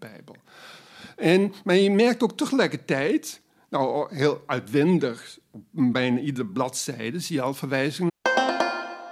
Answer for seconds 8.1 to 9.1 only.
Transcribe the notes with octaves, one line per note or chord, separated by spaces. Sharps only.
C5
C4
F4
F4